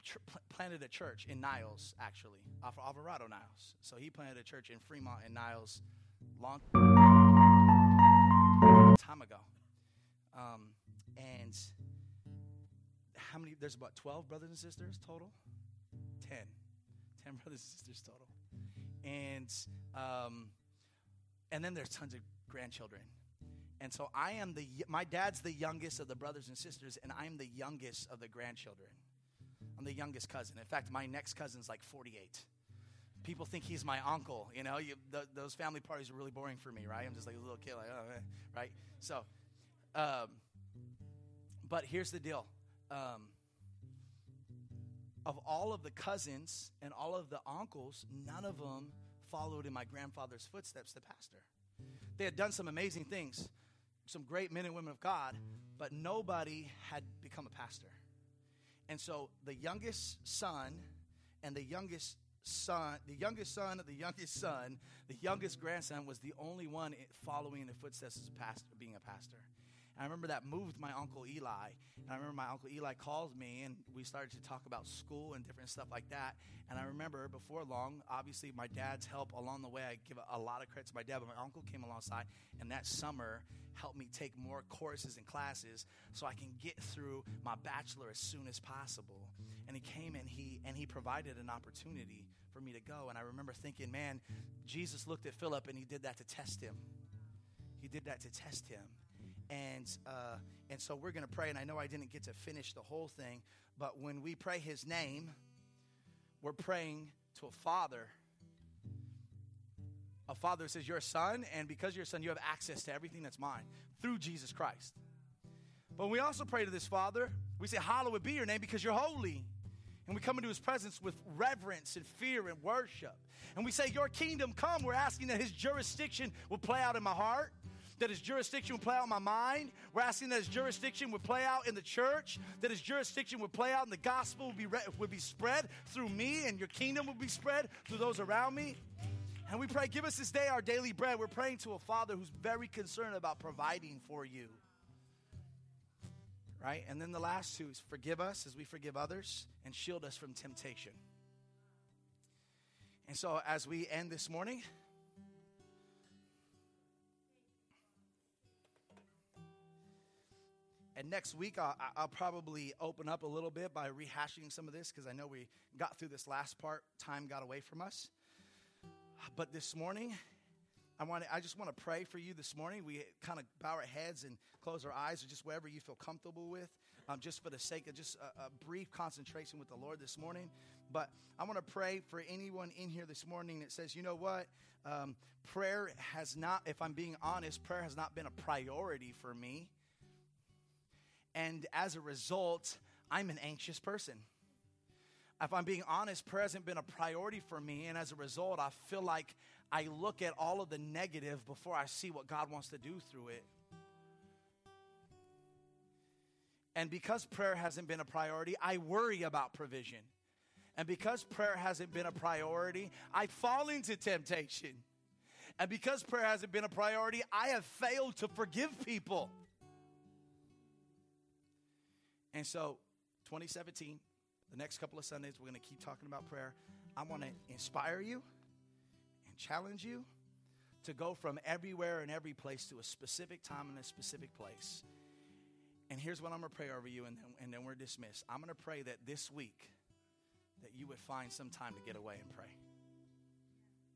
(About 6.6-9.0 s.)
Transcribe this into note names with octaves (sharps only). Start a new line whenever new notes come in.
G2 F#3 A#3 D6
A#5
C6
A#5
A5
A#5
C6
A2 F#3 A3 A#5
C6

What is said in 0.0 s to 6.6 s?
tr- planted a church in Niles, actually, off of Alvarado Niles. So he planted a church in Fremont and Niles, long